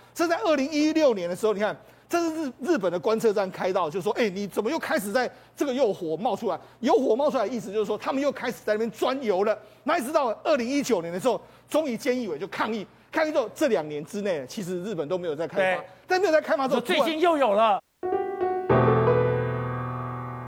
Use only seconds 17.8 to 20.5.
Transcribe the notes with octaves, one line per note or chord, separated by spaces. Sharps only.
F#4
G4
F#4
E2 B2 A3 C4 G4
A4
B4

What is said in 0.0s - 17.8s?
这在二零一六年的时候，你看，这是日日本的观测站开到，就说，哎，你怎么又开始在这个又火冒出来？有火冒出来的意思就是说，他们又开始在那边钻油了。那一直到二零一九年的时候，终于菅义伟就抗议。抗议之后，这两年之内，其实日本都没有在开发，但没有在开发之后，最近又有了。